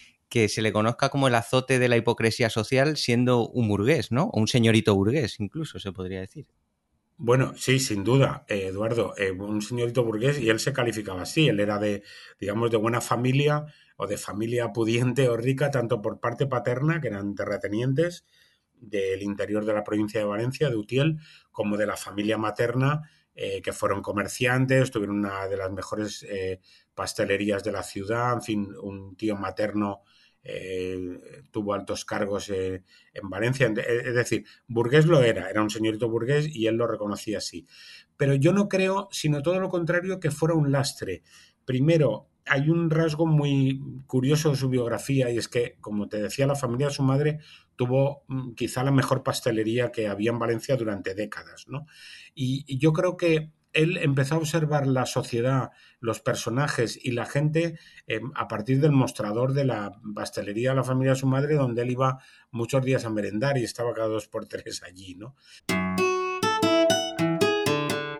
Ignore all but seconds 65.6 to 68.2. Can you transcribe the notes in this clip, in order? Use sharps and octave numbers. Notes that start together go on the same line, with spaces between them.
F#2
F#4
A4
E4
F#5
E3
G#4
D3
D3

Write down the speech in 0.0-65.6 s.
que se le conozca como el azote de la hipocresía social siendo un burgués, ¿no? O un señorito burgués, incluso se podría decir. Bueno, sí, sin duda, eh, Eduardo, eh, un señorito burgués y él se calificaba así, él era de, digamos, de buena familia o de familia pudiente o rica, tanto por parte paterna, que eran terratenientes del interior de la provincia de Valencia, de Utiel, como de la familia materna, eh, que fueron comerciantes, tuvieron una de las mejores eh, pastelerías de la ciudad, en fin, un tío materno tuvo altos cargos en Valencia. Es es decir, burgués lo era, era un señorito burgués y él lo reconocía así. Pero yo no creo, sino todo lo contrario, que fuera un lastre. Primero, hay un rasgo muy curioso de su biografía y es que, como te decía, la familia de su madre tuvo mm, quizá la mejor pastelería que había en Valencia durante décadas, ¿no? Y, yo creo que él empezó a observar la sociedad, los personajes y la gente em, a partir del mostrador de la pastelería de la familia de su madre, donde él iba muchos días a merendar y estaba cada dos por tres allí, ¿no?